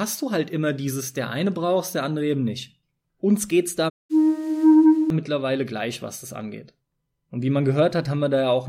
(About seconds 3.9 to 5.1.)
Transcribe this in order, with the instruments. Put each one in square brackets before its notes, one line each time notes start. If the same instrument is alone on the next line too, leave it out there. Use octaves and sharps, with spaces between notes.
[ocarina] D#4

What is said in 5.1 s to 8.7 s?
mittlerweile gleich, was das angeht. Und wie man gehört hat, haben wir da ja auch